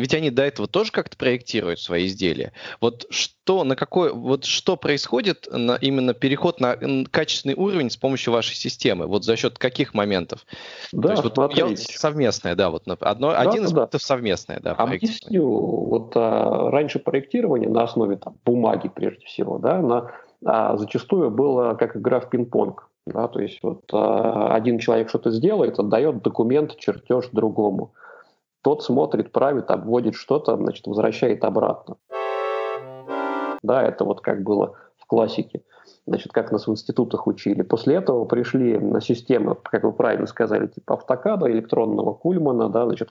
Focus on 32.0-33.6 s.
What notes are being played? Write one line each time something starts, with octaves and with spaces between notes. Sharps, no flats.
G4 A4 C5 C#5 E5
C3
C#4 D4 E4 G4 A#4 C5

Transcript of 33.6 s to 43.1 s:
Да, это вот как было классики, значит, как нас в институтах учили. После этого пришли на системы, как вы правильно сказали, типа автокада, электронного кульмана, да, значит,